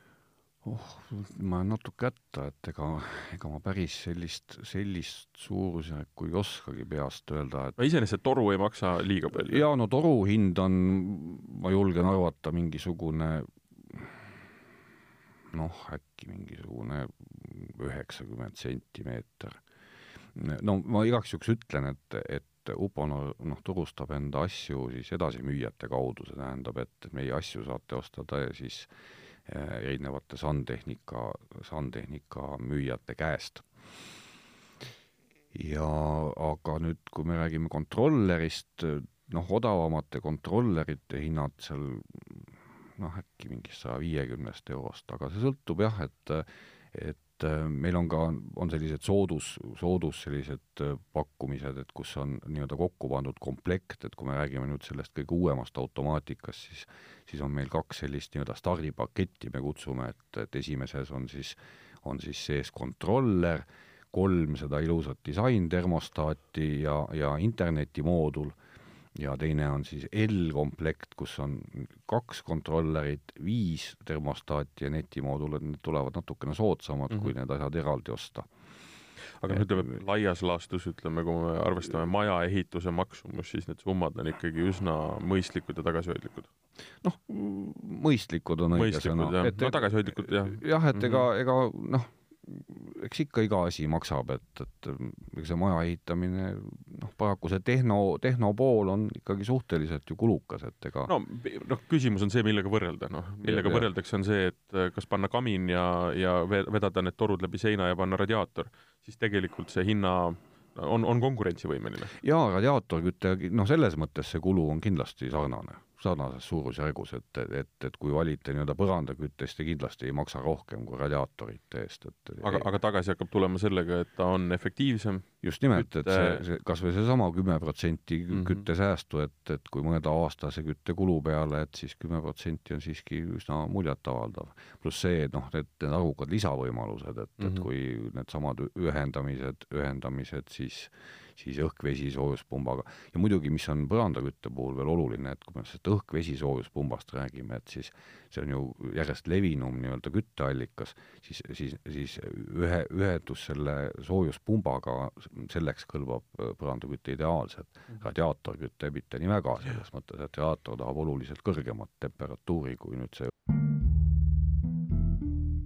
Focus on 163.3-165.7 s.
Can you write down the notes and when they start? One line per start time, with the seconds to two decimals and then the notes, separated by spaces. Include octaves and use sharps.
163.49 D3 G3 A3 A#3
163.81 A#1 D#2
164.63 E3 B3
164.89 F1 E3 A#3
165.22 D#1 D4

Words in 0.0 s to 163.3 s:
oh, ma natuke hätta, et ega, ega ma päris sellist, sellist suurusjärku ei oskagi peast öelda, et no iseenesest toru ei maksa liiga palju? jaa, no toru hind on, ma julgen arvata, mingisugune noh, äkki mingisugune üheksakümmend sentimeeter. no ma igaks juhuks ütlen, et, et Uponor noh, turustab enda asju siis edasimüüjate kaudu, see tähendab, et meie asju saate ostada siis erinevate sandtehnika, sandtehnika müüjate käest. ja aga nüüd, kui me räägime kontrollerist, noh, odavamate kontrollerite hinnad seal noh, äkki mingist saja viiekümnest eurost, aga see sõltub jah, et et et äh, meil on ka, on sellised soodus, soodus sellised äh, pakkumised, et kus on nii-öelda kokku pandud komplekt, et kui me räägime nüüd sellest kõige uuemast automaatikast, siis siis on meil kaks sellist nii-öelda stardipaketti, me kutsume, et, et esimeses on siis, on siis sees kontroller, kolm seda ilusat disaintermostaati ja, ja internetimoodul ja teine on siis L-komplekt, kus on kaks kontrollerit, viis termostaati ja netimoodul, et need tulevad natukene soodsamad mm, -hmm. kui need asjad eraldi osta. aga no ütleme, laias laastus ütleme, kui me arvestame maja ehituse maksumus, siis need summad on ikkagi üsna mõistlikud ja tagasihoidlikud? noh, mõistlikud on õige sõna. no tagasihoidlikud, jah. jah, et ega, mhm. ega noh, eks ikka iga asi maksab, et, et ega see maja ehitamine, noh, paraku see tehno, tehnopool on ikkagi suhteliselt ju kulukas, et ega no noh, küsimus on see, millega võrrelda, noh, millega ja, võrreldakse, on see, et kas panna kamin ja, ja vedada need torud läbi seina ja panna radiaator, siis tegelikult see hinna on, on konkurentsivõimeline. jaa, radiaatorküte, noh, selles mõttes see kulu on kindlasti sarnane sarnases suurusjärgus, et, et, et kui valite nii-öelda põrandaküttest, te kindlasti ei maksa rohkem kui radiaatorite eest, et aga, aga tagasi hakkab tulema sellega, et ta on efektiivsem? Just nimelt, et see, see, kas või seesama kümme protsenti mhm. küttesäästu, et, et kui mõelda aastase küttekulu peale, et siis kümme protsenti on siiski üsna muljetavaldav. pluss see, et noh, need, need arvukad lisavõimalused, et mm, -hmm. et mhm. kui needsamad ühendamised, ühendamised siis siis õhk-vesi soojuspumbaga. ja muidugi, mis on põrandakütte puhul veel oluline, et kui me sellest õhk-vesi soojuspumbast räägime, et siis see on ju järjest levinum nii-öelda kütteallikas, siis, siis, siis ühe, ühendus selle soojuspumbaga, selleks kõlbab põrandaküte ideaalselt. Mhm. radiaatorküte mitte nii väga, selles mõttes, et radiaator tahab oluliselt kõrgemat temperatuuri, kui nüüd see